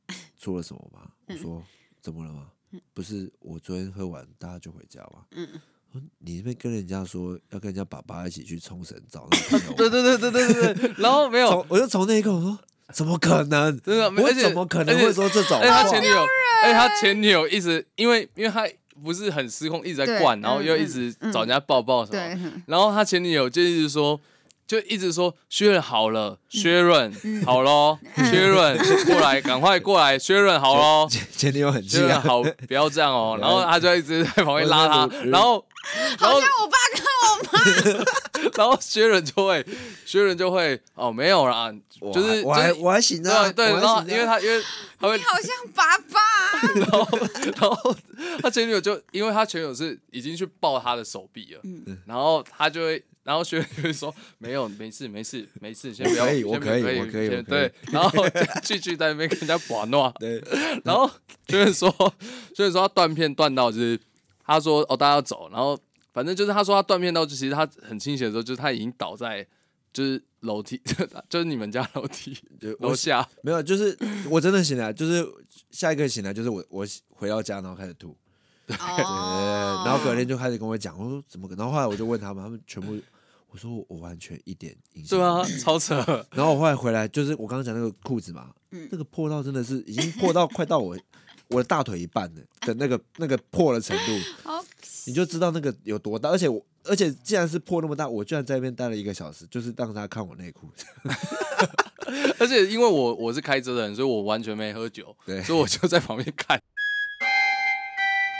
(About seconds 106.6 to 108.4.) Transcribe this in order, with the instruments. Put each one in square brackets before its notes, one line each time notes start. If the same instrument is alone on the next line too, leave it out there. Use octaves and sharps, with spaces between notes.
[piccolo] G#6
[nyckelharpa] G5 G#5 [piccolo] C7
[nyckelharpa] G5 [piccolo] B6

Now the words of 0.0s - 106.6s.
做了什么吗？我说怎么了吗？不是我昨天喝完大家就回家吗？嗯说你那边跟人家说要跟人家爸爸一起去冲绳找那个朋友， 对对对对对对对。然后没有，我就从那一刻我说怎么可能？真的，我怎么可能会说这种而且他前女友，而且他前女友一直因为因为他不是很失控，一直在灌，然后又嗯一直找人家抱抱什么。嗯然后他前女友就一直说，就一直说薛润好了，薛润嗯好喽，薛润 过来，赶快过来，薛润好喽。前前女友很气啊，薛润好，不要这样哦。然后他就一直在旁边拉他，然后然后好像我爸然后薛仁就会，薛仁就会哦没有啦，就是还我还就是我还醒着啊，对对，然后因为他因为他会 你好像爸爸。然后，然后他前女友就因为他前女友是已经去抱他的手臂了，嗯。然后他就会，然后学员就会说没有，没事，没事，没事，先不要，我可以我可以我可以对，然后继续在那边跟人家玩闹，对，然后学员说，学员说他断片断到就是他说哦大家要走，然后反正就是他说他断片到，就其实他很清醒的时候，就是他已经倒在就是楼梯，就是你们家楼梯就楼下， 没有，就是我真的醒来，就是下一个醒来就是我我回到家然后开始吐。对，哦 然后隔天就开始跟我讲，我说怎么可能？然后后来我就问他们，他们全部我说我完全一点印象。对啊，超扯，然后我后来回来，就是我刚刚讲那个裤子嘛，嗯那个破到真的是已经破到快到我我的大腿一半了的那个那个破的程度。好你就知道那个有多大。而且我，而且既然是破那么大，我居然在那边待了一个小时，就是让他看我内裤。而且因为我我是开车的人，所以我完全没喝酒，对所以我就在旁边看。